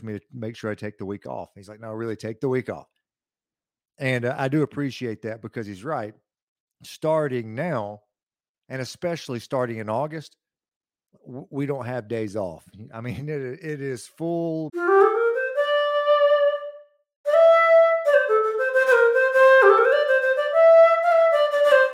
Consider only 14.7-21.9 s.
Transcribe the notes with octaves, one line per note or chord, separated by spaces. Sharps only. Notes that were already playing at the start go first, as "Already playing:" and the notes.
F4
G4
A4
A#4
C5
D5
D5
E5
D5
C5
A4
A4
C5
C5
C5
A#4
C5
C5
G4
A4
A#4
C5
D5
C5
C5
D5
E5
F5
E5
D5
D5
D5
C5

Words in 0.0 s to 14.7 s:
me to make sure I take the week off. He's like, no, really, take the week off. And uh, I do appreciate that because he's right. Starting now, and especially starting in August, we don't have days off. I mean, it, it is full